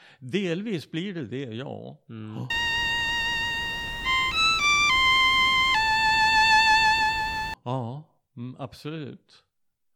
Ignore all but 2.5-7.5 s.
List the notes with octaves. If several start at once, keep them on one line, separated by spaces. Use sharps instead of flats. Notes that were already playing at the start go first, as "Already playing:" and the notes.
Already playing: A#5
C6
E6
D6
C6
A5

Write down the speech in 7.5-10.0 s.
Ja, mm, absolut.